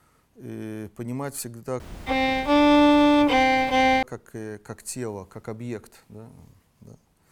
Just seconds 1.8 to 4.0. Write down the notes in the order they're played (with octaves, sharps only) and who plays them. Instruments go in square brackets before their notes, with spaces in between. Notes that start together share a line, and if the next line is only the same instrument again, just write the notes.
[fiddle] C4
D4
C4
C4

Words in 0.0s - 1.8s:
э, понимать всегда